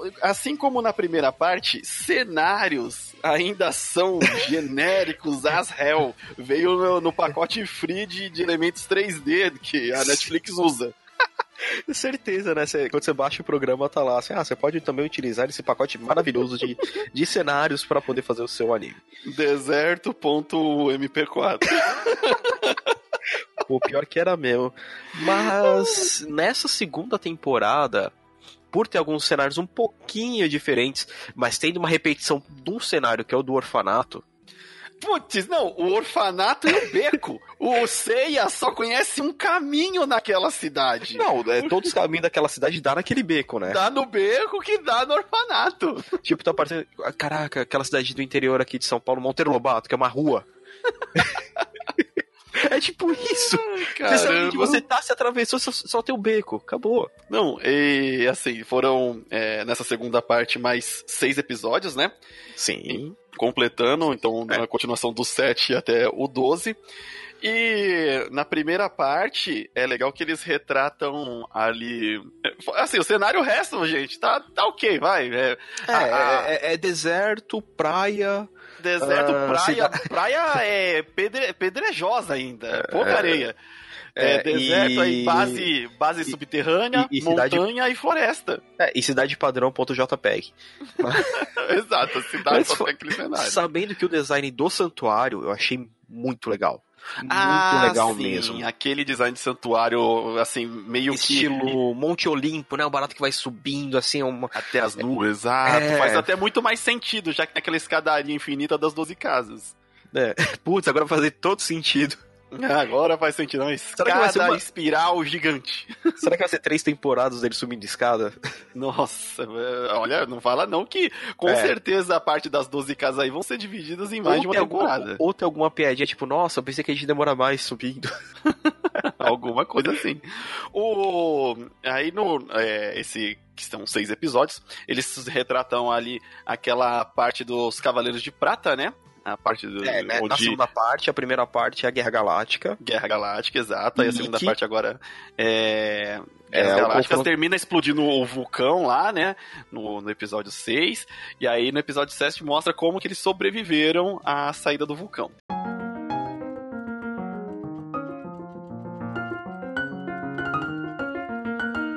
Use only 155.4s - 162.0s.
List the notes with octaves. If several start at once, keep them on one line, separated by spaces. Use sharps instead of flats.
F#3 G#5
A#3
A#3
D#4
C3 G#5
D#4
C4
C4
A#3
A#3
A#3
F#3
G#3
D#4
D#3
D#3
C#4 D#6
F4
F3
F4
F3
A#2
F3
A#2
F4 F6
F4
F#3
C4
C#3 F#6
F#3
F4
C#3
F4 F#6
F6
D#3 D#6
F6
D#3
F4
C#4 F6
F4
A#3
A#3
A#3 F#6
D#4 F6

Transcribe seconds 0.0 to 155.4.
assim como na primeira parte, cenários ainda são genéricos as hell. Veio no, no pacote free de, de elementos 3D que a Netflix usa. Certeza, né? Cê- quando você baixa o programa, tá lá assim, ah, você pode também utilizar esse pacote maravilhoso de, de cenários para poder fazer o seu anime. Deserto.mp4. O pior que era mesmo. Mas nessa segunda temporada, por ter alguns cenários um pouquinho diferentes, mas tendo uma repetição de um cenário que é o do orfanato, Putz, não, o orfanato e o beco. o Seiya só conhece um caminho naquela cidade. Não, é, todos os caminhos daquela cidade dá naquele beco, né? Dá no beco que dá no orfanato. Tipo, tá parecendo. ah, Caraca, aquela cidade do interior aqui de São Paulo, Monteiro Lobato, que é uma rua. é tipo isso. Você sabe que você tá, se atravessou, só, só tem o beco. Acabou. Não, e assim, foram é, nessa segunda parte mais seis episódios, né? Sim. Completando, então, na continuação do 7 até o 12. E na primeira parte, é legal que eles retratam ali. Assim, o cenário resto, gente, tá, tá ok, vai. É, É, a- é- é- é deserto, praia. deserto, ah, praia. Praia é pedre, pedrejosa ainda, é pouca areia. É, é, deserto, e- aí base, base e- subterrânea, e- e cidade- montanha e floresta. É, e cidade padrão.jpg. Exato, cidade Mas aquele cenário. Sabendo que o design do santuário eu achei muito legal. Muito Ah, legal sim, mesmo. Aquele design de santuário, assim, meio que. Estilo Monte Olimpo, né? O barato que vai subindo, assim, uma... Até as nuvens, exato. É. Faz até muito mais sentido, já que tem aquela escadaria infinita das 12 casas. É. Putz, agora vai fazer todo sentido. Agora faz sentido, uma que escada vai ser uma- espiral gigante. Será que vai ser três temporadas dele subindo de escada? Nossa, é, olha, não fala não que com É. certeza a parte das 12 casas aí vão ser divididas em mais de uma tem alguma, temporada. ou tem alguma piadinha, tipo, nossa, eu pensei que a gente demora mais subindo. Alguma coisa assim. O, aí no. é, esse. Que são seis episódios, eles retratam ali aquela parte dos Cavaleiros de Prata, né? A parte do. É, né, na segunda parte, a primeira parte é a Guerra Galáctica. Guerra Galáctica, exato. A E segunda que- parte agora é. É, o Galácticas confronto- termina explodindo o vulcão lá, né? No, no episódio 6. E aí no episódio 7 mostra como que eles sobreviveram à saída do vulcão.